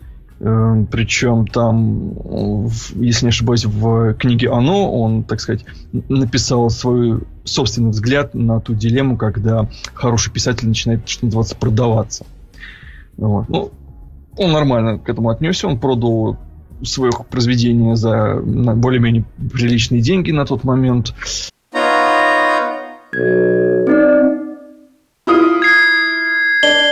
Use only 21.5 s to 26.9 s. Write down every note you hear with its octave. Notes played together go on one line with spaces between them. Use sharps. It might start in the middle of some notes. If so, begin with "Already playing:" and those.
B3 D#4 F4 C#5 A#5
B1 G#6
C4 D#4 D5
E4 F4 D#6
G#6 C7
D4 G7